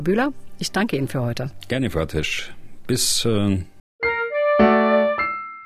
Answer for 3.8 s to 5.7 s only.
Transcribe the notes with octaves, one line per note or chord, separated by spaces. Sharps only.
A#4 C7
D5
A3 F#4
E6 C7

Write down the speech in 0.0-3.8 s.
Herr Bühler, ich danke Ihnen für heute. Gerne, Frau Tisch. Bis, äh, ja,